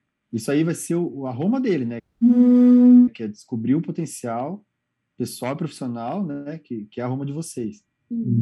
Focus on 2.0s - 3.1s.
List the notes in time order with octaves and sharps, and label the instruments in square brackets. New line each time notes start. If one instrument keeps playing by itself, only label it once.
[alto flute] A#3
B3